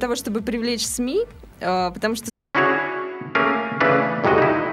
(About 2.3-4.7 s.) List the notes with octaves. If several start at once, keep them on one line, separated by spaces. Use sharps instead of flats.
C#4 D4 E4 F#4 G#4 C#5
A3 A#3 C#4 G#4 A#4 F5
C#3 E3 A3 C#4 D4 B4
C2 F2 C3 G#3 F#4 D#5
D#4 E4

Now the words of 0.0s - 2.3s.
того, чтобы привлечь СМИ, а, потому что